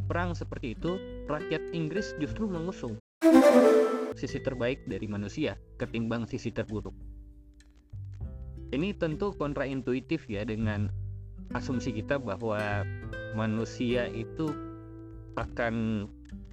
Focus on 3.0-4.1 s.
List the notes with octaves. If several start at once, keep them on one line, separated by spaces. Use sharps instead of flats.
E4
C4
D5
B3
A4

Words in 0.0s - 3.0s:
perang seperti itu, rakyat Inggris justru mengusung